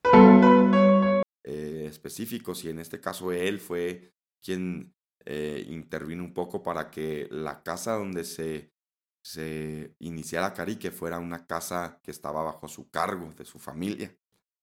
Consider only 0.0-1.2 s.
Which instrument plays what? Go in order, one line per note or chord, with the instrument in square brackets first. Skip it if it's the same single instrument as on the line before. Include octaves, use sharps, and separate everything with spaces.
[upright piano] B4
[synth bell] G3 B3 F#4 [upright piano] A4
[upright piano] B4
C#5
C#5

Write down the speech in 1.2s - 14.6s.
eh, específicos y en este caso él fue quien eh, intervino un poco para que la casa donde se, se iniciara Carique fuera una casa que estaba bajo su cargo, de su familia.